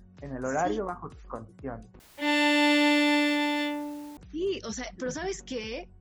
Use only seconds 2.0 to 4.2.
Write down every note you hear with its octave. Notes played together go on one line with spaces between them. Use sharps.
D4 A5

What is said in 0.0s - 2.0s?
En el horario, bajo tus condiciones.